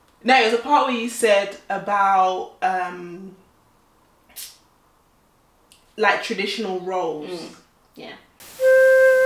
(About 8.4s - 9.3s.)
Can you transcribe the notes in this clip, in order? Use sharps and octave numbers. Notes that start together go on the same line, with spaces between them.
C5